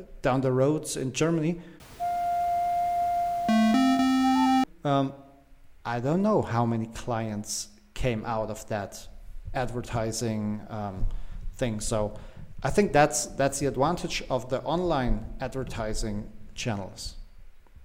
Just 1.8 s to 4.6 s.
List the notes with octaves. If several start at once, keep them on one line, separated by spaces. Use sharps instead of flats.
F5
A3
C4
C4
G5
A5
G5